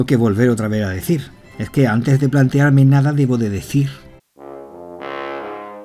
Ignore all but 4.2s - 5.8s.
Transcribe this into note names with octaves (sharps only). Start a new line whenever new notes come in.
C#2
F2
C#2
G#2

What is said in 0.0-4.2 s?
que volver otra vez a decir. Es que antes de plantearme nada debo de decir